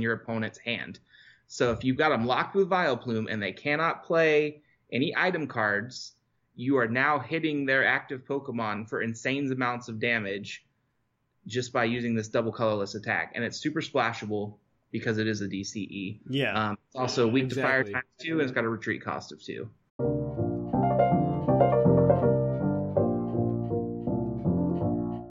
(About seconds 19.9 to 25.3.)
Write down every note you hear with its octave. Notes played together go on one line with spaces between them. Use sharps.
D2 C3 A#4 D5
A#1 A#2
C2 C3 G5
F5
D5
C5 F5
F1 F2 D3
C2 C3 D5 G5
C5 F5
A#4 D5
F1 F2 C3 A#4 D5
A#4 D5
C5 F5
C2 C3 A#4 D5
G1 G2 D3
A#1 A#2 G4 C5
A#1 A#2
A#1 A#2 F4 A#4
C2 A#2
F1 F2 C3 F4
D4
F4
A#1 A#2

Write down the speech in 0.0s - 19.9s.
your opponent's hand so if you've got them locked with Vileplume and they cannot play any item cards you are now hitting their active Pokemon for insane amounts of damage just by using this double colorless attack. And it's super splashable because it is a DCE. Yeah. Um, it's also weak Exactly. to fire times two, and it's got a retreat cost of two.